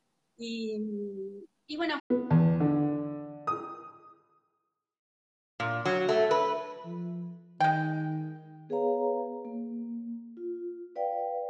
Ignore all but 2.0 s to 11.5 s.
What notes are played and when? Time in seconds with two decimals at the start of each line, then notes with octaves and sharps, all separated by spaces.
2.10 B3
2.31 E2
2.60 D3
3.47 D#6
5.60 A#2
5.85 F#3
6.09 A3
6.31 B4
6.85 F3
7.60 D#3 G#3 G5
8.69 B3 G#4 B4 C#5 F5 A#5
9.45 A#3
10.37 F4
10.96 B4 D5 F5 G5